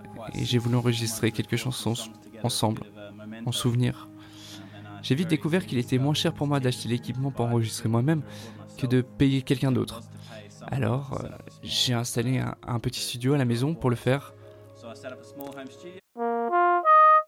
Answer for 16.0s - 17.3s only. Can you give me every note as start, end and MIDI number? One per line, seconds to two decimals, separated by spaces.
16.18 16.47 58
16.50 16.79 65
16.85 17.18 75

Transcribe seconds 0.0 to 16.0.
et j'ai voulu enregistrer quelques chansons ensemble, en souvenir. J'ai vite découvert qu'il était moins cher pour moi d'acheter l'équipement pour enregistrer moi-même que de payer quelqu'un d'autre. Alors, euh, j'ai installé un, un petit studio à la maison pour le faire.